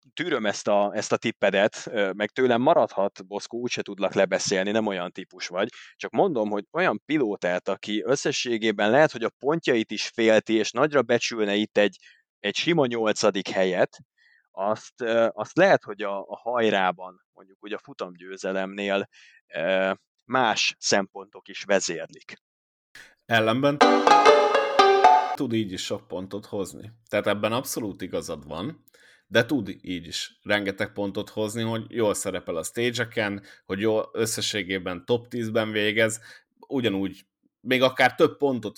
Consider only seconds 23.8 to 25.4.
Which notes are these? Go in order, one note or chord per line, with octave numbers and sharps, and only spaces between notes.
B3 D4 G4
F3 G#4
G#4 A4 D5
C#5
G4 G#4 G5
F#5 A5